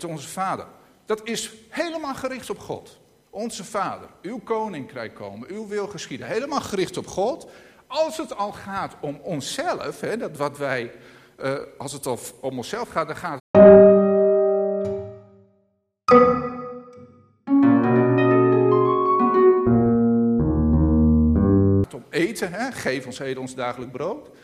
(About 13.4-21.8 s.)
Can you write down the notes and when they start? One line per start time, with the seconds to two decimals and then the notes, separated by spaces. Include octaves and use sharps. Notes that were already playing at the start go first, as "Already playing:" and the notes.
13.54 G3 D#5
16.09 B3 D#6
17.47 C#4
17.63 A#2
17.83 B2
17.96 D4
18.18 D#5
18.31 A4
18.52 G#4
18.71 C6
18.85 C#6
19.05 C#6
19.19 B3
19.34 F#4
19.67 A#2
20.40 D#2
20.73 D#2
21.36 G2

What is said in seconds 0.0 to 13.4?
Onze Vader. Dat is helemaal gericht op God. Onze Vader, uw koninkrijk komen, uw wil geschieden. Helemaal gericht op God. Als het al gaat om onszelf, dat wat wij, uh, als het al om onszelf gaat, dan gaat